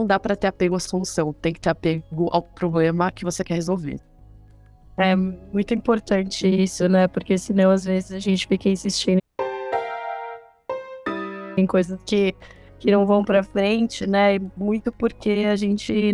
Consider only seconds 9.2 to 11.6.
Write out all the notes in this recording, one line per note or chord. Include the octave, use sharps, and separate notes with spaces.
G4 C5 A5
A#4 E5 F5 G5
C5
G3 E4 D#6 A6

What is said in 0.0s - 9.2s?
dá para ter apego à solução, tem que ter apego ao problema que você quer resolver. É muito importante isso, né? Porque senão, às vezes, a gente fica insistindo